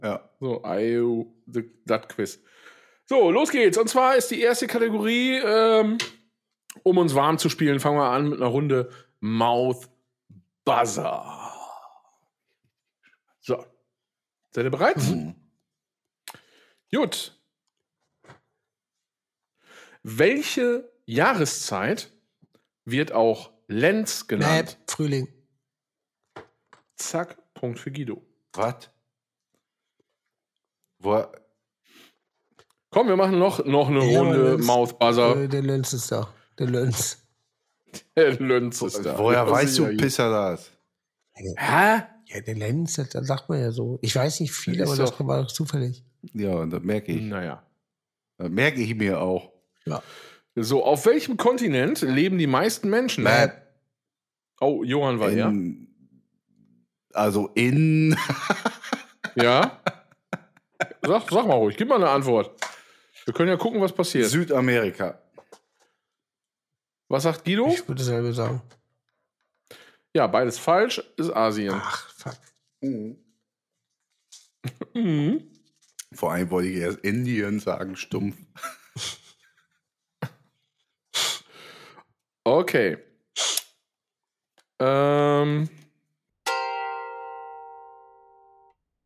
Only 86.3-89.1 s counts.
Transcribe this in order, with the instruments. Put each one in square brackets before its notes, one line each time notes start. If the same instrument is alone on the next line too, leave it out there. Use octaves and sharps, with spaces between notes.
[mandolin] G4 A#4 C5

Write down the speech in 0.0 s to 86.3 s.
Ja. So, the- das Quiz. So, los geht's. Und zwar ist die erste Kategorie, ähm, um uns warm zu spielen, fangen wir an mit einer Runde Mouth Buzzer. So. Seid ihr bereit? Mhm. Gut. Welche Jahreszeit wird auch Lenz genannt? Map, Frühling. Zack, Punkt für Guido. Was? Wo, Komm, wir machen noch, noch eine Ja, Runde Lenz. Mouth Buzzer. Äh, der Lenz ist da. Der Lenz. Der Lenz ist da. woher Ja, weißt du, sicher. Pisser das? Hä? Ja, der Lenz, das, das sagt man ja so. Ich weiß nicht viel, aber das war doch zufällig. Ja, das merke ich. Naja. Das merke ich mir auch. Ja. So, auf welchem Kontinent leben die meisten Menschen? Map. Oh, Johann war ja. In, also in. Ja? Sag, sag mal ruhig, gib mal eine Antwort. Wir können ja gucken, was passiert. Südamerika. Was sagt Guido? Ich würde selber sagen. Ja, beides falsch, ist Asien. Ach, fuck. Mhm. Vor allem wollte ich erst Indien sagen, stumpf. Okay. Ähm,